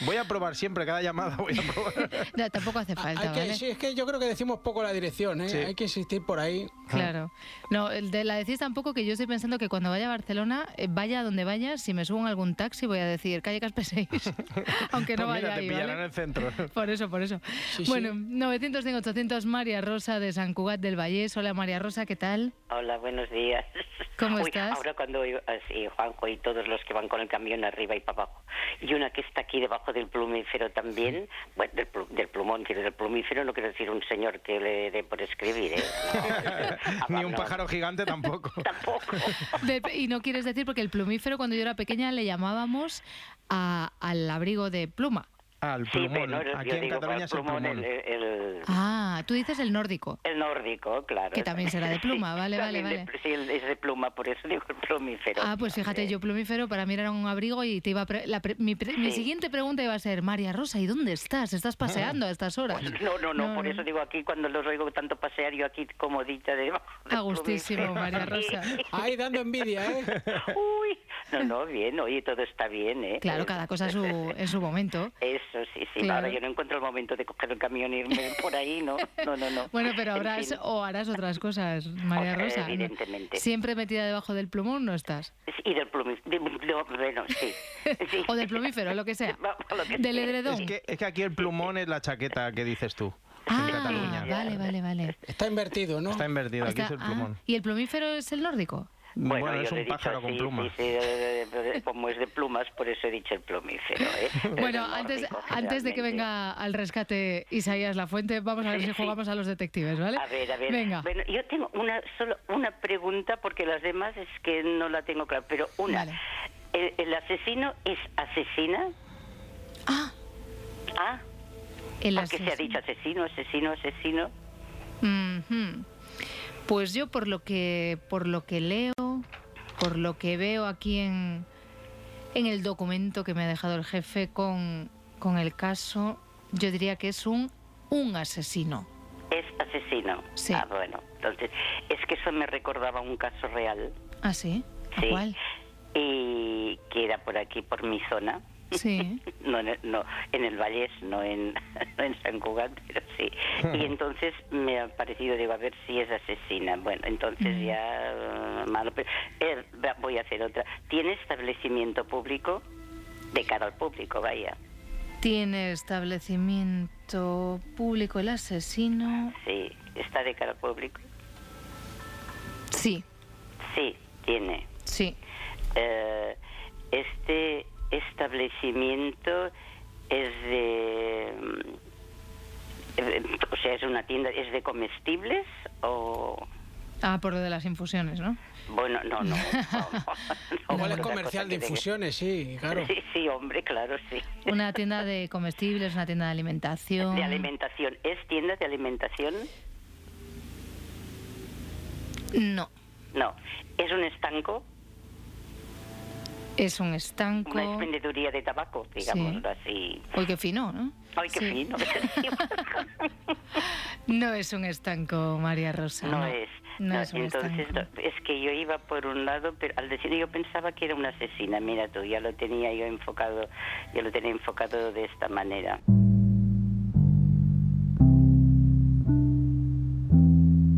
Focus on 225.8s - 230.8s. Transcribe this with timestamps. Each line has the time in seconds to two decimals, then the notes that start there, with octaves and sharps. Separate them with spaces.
225.88 A1 A2 G3
226.94 A1 G2 D3
227.99 C2 C3 E3 C4
229.05 C2 C3 G3 D4
230.10 E2 E3 C4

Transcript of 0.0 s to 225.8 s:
Voy a probar siempre, cada llamada voy a probar. tampoco hace falta, ¿vale? Sí, es que yo creo que decimos poco la dirección, ¿eh? Hay que insistir por ahí. Claro. No, de la decís tampoco que yo estoy pensando que cuando vaya a Barcelona, eh, vaya donde vaya, si me subo en algún taxi voy a decir calle Caspe 6. Aunque no pues vaya mira, te pillarán en el centro. Por eso, por eso. bueno, 905 800 María Rosa de San Cugat del Vallés. Hola María Rosa, ¿qué tal? Hola, buenos días. ¿Cómo estás? Ahora cuando sí, Juanjo y todos los que van con el camión arriba y para abajo. Y una que está aquí debajo del plumífero también, bueno, del, plumón, quiero del plumífero, no quiero decir un señor que le dé por escribir, ¿eh? Ni un pájaro gigante tampoco. tampoco. y no quieres decir, porque el plumífero cuando yo era pequeña le llamábamos al abrigo de pluma. Ah, el plumón. Aquí en Cataluña es el plumón. Ah, tú dices el nórdico. El nórdico, claro. Que también será de pluma, vale, vale, vale. sí, es de pluma, por eso digo el plumífero. Ah, pues fíjate, yo plumífero para mí era un abrigo y te iba mi, siguiente pregunta iba a ser, María Rosa, ¿y dónde estás? ¿Estás paseando a estas horas? No, no, no, por eso digo aquí cuando los oigo tanto pasear, yo aquí comodita de... A gustísimo, María Rosa. Ahí dando envidia, ¿eh? Uy, no, no, bien, oye, todo está bien, ¿eh? Claro, cada cosa su, en su momento. Eso, sí, sí. Ahora yo no encuentro el momento de coger el camión e irme por ahí, ¿no? No, no, no. Bueno, pero habrás o harás otras cosas, María Rosa. Evidentemente. ¿Siempre metida debajo del plumón no estás? Y del plumífero, bueno, sí. o del plumífero, lo que sea. del edredón. Es que, es que aquí el plumón es la chaqueta que dices tú. Ah, Cataluña. vale, vale, vale. Está invertido, ¿no? Está invertido, aquí es el plumón. ¿Y el plumífero es el nórdico? Bueno, es un pájaro con plumas. como es de plumas, por eso he dicho el plumífero. ¿eh? bueno, antes, antes de que venga al rescate Isaías La Fuente, vamos a ver si jugamos a los detectives, ¿vale? A ver, a ver. Venga. Bueno, yo tengo una solo una pregunta porque las demás es que no la tengo clara, pero una. ¿El, asesino es asesina? Ah. Ah. El porque se ha dicho asesino, asesino, asesino. Pues yo por lo que por lo que leo, por lo que veo aquí en, en el documento que me ha dejado el jefe con, con el caso, yo diría que es un un asesino. Es asesino. Sí. Ah, bueno. Entonces, es que eso me recordaba un caso real. ¿Ah, sí? sí. ¿Cuál? Y que era por aquí, por mi zona. Sí. no, en el, no, en el Vallés, no en, en San Cugat, pero sí. Y entonces me ha parecido, digo, a ver si es asesina. Bueno, entonces ya, uh, malo. Pero, eh, voy a hacer otra. ¿Tiene establecimiento público? De cara al público, vaya. ¿Tiene establecimiento público el asesino? Sí, está de cara al público. Sí. Sí, tiene. Sí. Eh, este establecimiento es de... Mm, o sea, es una tienda, ¿es de comestibles o...? Ah, por lo de las infusiones, ¿no? Bueno, no, no. Igual es comercial de infusiones, sí, claro. Sí, sí, hombre, claro, sí. Una tienda de comestibles, una tienda de alimentación. De alimentación. ¿Es tienda de alimentación? No. No. ¿Es un estanco? Es un estanco. Una expendeduría de tabaco, digamos así. Uy, qué fino, ¿no? Ay, qué fino. no es un estanco, María Rosa. No, es. No, es un entonces, es que yo iba por un lado, pero al decir yo pensaba que era una asesina. Mira tú, ya lo tenía yo enfocado, ya lo tenía enfocado de esta manera.